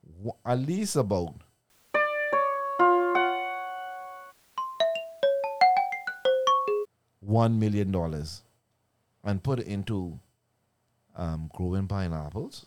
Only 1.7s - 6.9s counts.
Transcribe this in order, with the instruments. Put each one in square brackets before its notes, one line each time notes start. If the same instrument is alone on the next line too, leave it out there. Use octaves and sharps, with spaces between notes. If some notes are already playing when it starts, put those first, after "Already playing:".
[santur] D5
C#5
F4
F#5
[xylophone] C6
E5
F7
C#5
A5
F#5
G5
C7
F#6
C5
C#6
G#4